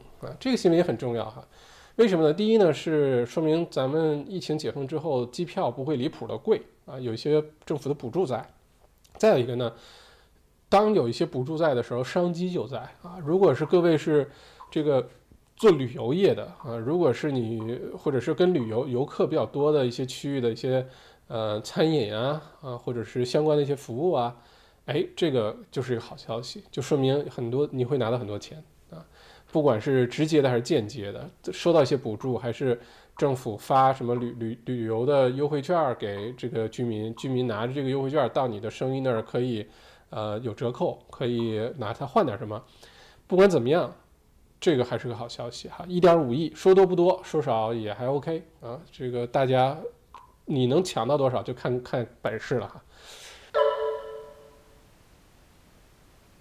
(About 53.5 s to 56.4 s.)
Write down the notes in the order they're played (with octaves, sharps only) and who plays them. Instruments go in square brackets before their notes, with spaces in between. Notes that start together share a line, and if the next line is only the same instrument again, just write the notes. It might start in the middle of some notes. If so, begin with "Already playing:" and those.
[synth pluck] A4 C#5 D5 B5